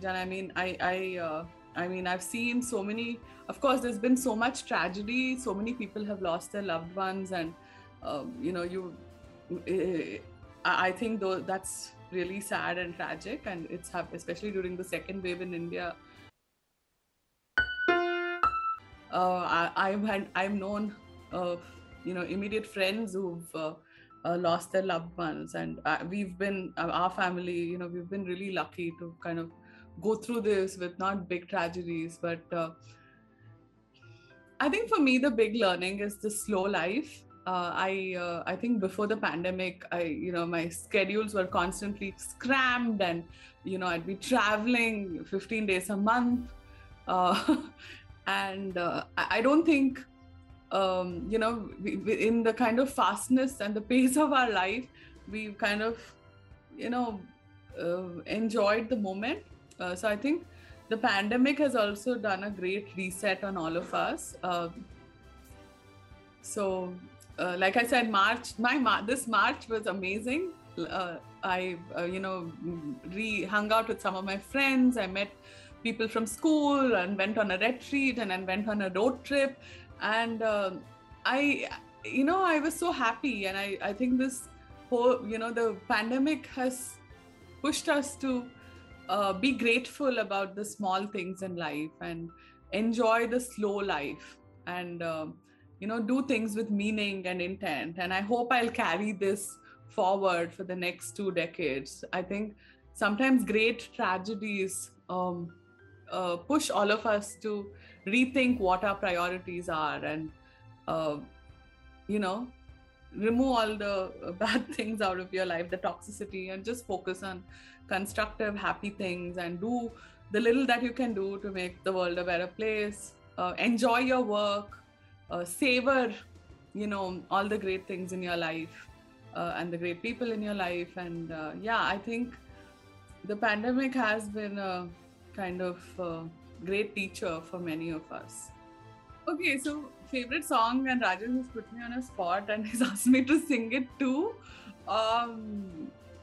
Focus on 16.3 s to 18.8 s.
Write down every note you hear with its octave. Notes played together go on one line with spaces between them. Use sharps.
F#6
F4
E6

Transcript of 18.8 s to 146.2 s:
Uh, I, I've had I've known, uh, you know, immediate friends who've uh, uh, lost their loved ones, and uh, we've been our family. You know, we've been really lucky to kind of go through this with not big tragedies, but I think for me the big learning is the slow life. Uh, I uh, I think before the pandemic, I you know my schedules were constantly scrammed, and you know I'd be traveling 15 days a month, uh, and uh, I don't think um, you know we, we, in the kind of fastness and the pace of our life, we kind of you know uh, enjoyed the moment. Uh, so I think the pandemic has also done a great reset on all of us. Uh, so, uh, like I said, March, my Mar- this March was amazing. Uh, I, uh, you know, re hung out with some of my friends. I met people from school and went on a retreat and then went on a road trip. And um, I, you know, I was so happy. And I, I think this whole, you know, the pandemic has pushed us to uh, be grateful about the small things in life and enjoy the slow life and uh, you know do things with meaning and intent and i hope i'll carry this forward for the next two decades i think sometimes great tragedies um, uh, push all of us to rethink what our priorities are and uh, you know remove all the bad things out of your life the toxicity and just focus on constructive happy things and do the little that you can do to make the world a better place. Uh, enjoy your work. Uh, savor you know all the great things in your life uh, and the great people in your life. And uh, yeah i think the pandemic has been a kind of great teacher for many of us okay so favorite song and Rajan has put me on a spot and he's asked me to sing it too. Um,